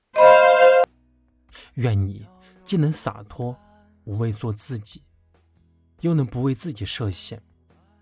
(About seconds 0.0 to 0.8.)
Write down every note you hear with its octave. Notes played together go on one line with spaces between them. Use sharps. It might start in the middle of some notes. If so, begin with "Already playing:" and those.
C5 D#5 F5 B5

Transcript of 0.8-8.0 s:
愿你既能洒脱。无畏做自己，又能不为自己设限。